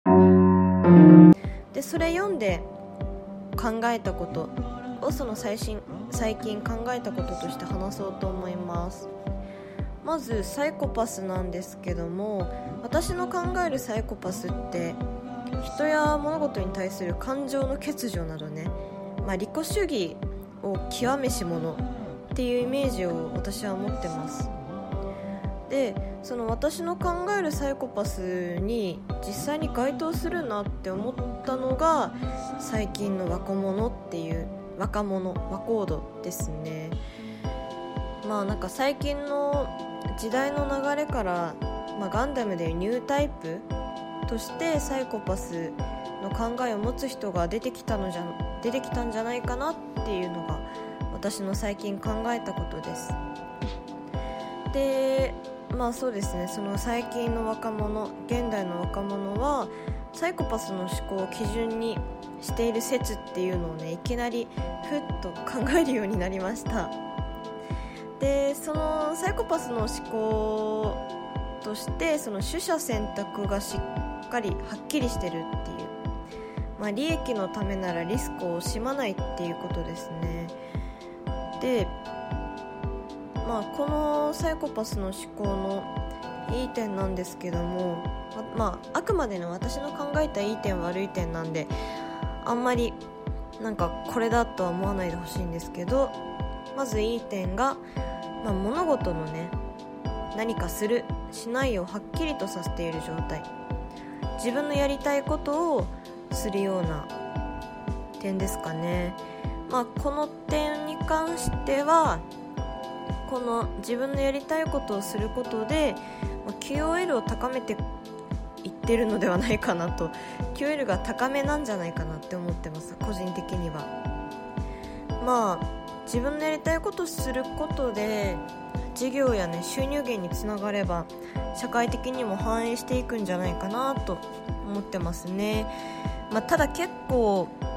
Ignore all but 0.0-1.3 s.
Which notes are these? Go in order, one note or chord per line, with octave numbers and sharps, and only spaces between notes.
F#2 F#3
F3
D#3
F3